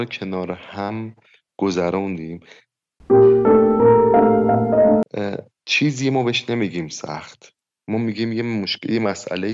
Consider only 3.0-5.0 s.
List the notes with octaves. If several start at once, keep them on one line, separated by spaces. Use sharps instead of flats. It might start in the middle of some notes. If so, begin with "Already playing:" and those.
A#2 G4
A3 D4 A4
A#2 A#4
A3 D4 F5
A#2 F5
D#5
A3 D4